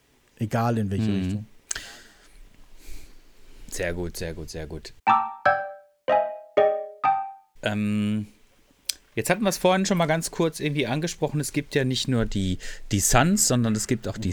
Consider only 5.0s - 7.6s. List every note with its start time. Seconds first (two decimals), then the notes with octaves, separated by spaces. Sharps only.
5.07 G5 A5 A#5 D6 E6
5.45 D5 F#5 G5 E6 G6 G#6
6.08 C5 D#5 E5 G#5
6.57 G#4 D5 D#5 G5
7.04 G5 A5 D#6